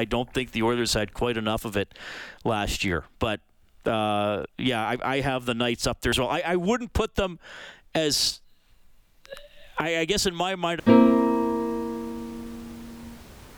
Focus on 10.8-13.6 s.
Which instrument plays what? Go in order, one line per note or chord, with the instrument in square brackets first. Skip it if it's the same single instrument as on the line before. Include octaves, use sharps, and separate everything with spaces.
[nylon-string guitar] A#3 C4 E4 A#4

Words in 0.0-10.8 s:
don't think the Oilers had quite enough of it last year, but uh, yeah, I, I have the Knights up there as well. I, I wouldn't put them as I, I guess in my mind,